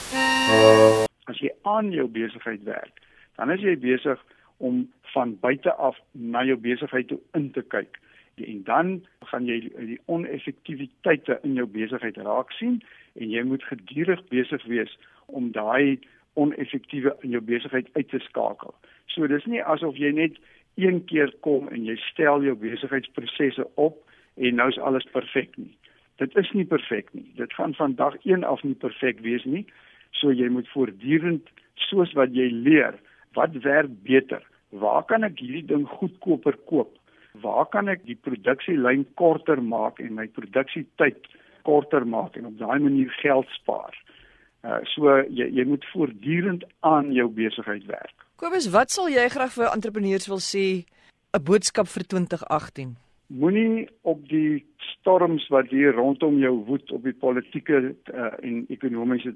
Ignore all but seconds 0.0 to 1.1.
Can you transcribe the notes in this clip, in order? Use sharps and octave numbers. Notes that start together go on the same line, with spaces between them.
C4 A#5
A2 C#5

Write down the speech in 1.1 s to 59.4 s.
As jy aan jou besigheid werk, dan is jy besig om van buite af na jou besigheid toe in te kyk. En dan gaan jy die oneffektiwiteite in jou besigheid raak sien en jy moet gedurig besig wees om daai oneffektiewe in jou besigheid uit te skakel. So dis nie asof jy net een keer kom en jy stel jou besigheidsprosesse op en nou is alles perfek nie. Dit is nie perfek nie. Dit gaan van dag 1 af nie perfek wees nie. So jy moet voortdurend soos wat jy leer, wat werk beter? Waar kan ek hierdie ding goedkoper koop? Waar kan ek die produksielyn korter maak en my produksietyd korter maak en op daai manier geld spaar? Uh so jy jy moet voortdurend aan jou besigheid werk. Kobus, wat sal jy graag vir entrepreneurs wil sê 'n boodskap vir 2018? Moenie op die storms wat hier rondom jou woed op die politieke uh, en ekonomiese